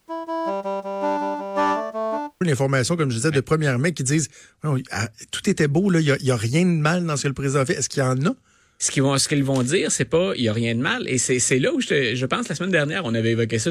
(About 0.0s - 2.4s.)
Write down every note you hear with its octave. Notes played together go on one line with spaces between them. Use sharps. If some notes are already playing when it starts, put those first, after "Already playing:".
E4
E4
G3
G3
G3
D4
G3
G3
D4 D5
A3
A3
D4